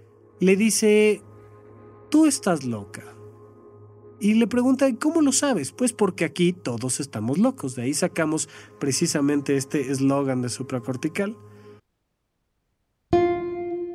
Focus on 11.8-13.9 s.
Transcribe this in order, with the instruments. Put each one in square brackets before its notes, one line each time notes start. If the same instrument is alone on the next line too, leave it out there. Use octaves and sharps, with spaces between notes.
[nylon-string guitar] F4